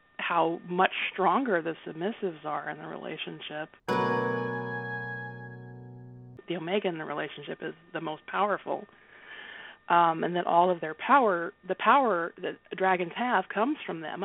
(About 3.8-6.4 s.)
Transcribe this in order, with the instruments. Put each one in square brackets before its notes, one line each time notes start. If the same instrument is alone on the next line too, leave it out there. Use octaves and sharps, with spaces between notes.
[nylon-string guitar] B2 A3 A#4 [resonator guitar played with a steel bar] D3 B4 [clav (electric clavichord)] F#3 [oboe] G#5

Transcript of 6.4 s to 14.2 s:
The omega in the relationship is the most powerful. Um, and that all of their power, the power that dragons have, comes from them.